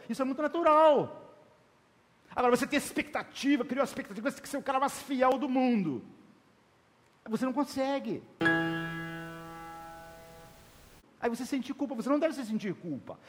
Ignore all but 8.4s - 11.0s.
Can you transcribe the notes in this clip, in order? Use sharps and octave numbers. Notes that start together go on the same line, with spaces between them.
E3 G#6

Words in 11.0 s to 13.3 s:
Aí você sente culpa. Você não deve se sentir culpa.